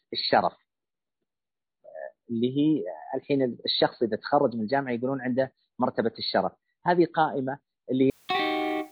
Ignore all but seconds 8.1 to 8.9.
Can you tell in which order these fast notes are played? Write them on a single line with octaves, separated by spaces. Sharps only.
F#4 G4 D#4